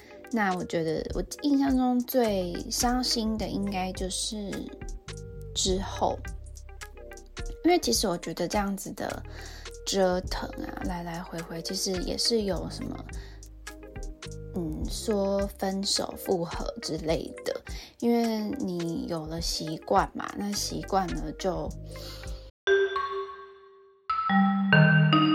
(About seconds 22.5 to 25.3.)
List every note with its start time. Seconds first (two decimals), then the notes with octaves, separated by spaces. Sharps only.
22.67 G4
22.96 C#6
24.10 E6
24.30 G3
24.73 D#3
25.13 D#4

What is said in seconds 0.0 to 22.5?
那我觉得我印象中最伤心的应该就是之后，因为其实我觉得这样子的折腾啊，来来回回，其实也是有什么，嗯，说分手复合之类的。因为你有了习惯嘛，那习惯了就。